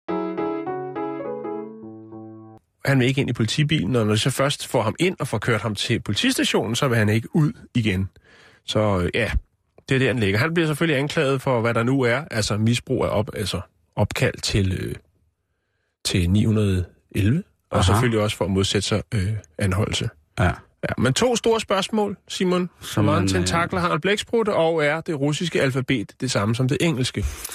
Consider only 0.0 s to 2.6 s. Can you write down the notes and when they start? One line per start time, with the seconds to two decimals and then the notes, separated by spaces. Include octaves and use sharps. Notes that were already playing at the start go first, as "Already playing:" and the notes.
0.08 F#3 E4 G#4
0.37 D3 E4 G#4
0.66 C#3 F#4
0.96 C#3 E4 G#4
1.20 C#5
1.24 A3 G#4 B4
1.44 E4 G#4
1.53 A3
1.82 A2
2.12 A2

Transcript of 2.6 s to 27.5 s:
han vil ikke ind i politibilen, og når de så først får ham ind og får kørt ham til politistationen, så vil han ikke ud igen. Så øh, ja, det er der, han ligger. Han bliver selvfølgelig anklaget for, hvad der nu er, altså misbrug af op, altså opkald til, øh, til 911, og Aha. selvfølgelig også for at modsætte sig øh, anholdelse. Ja. Ja, men to store spørgsmål, Simon. Hvor mange man, øh, tentakler har en blæksprut, og er det russiske alfabet det samme som det engelske?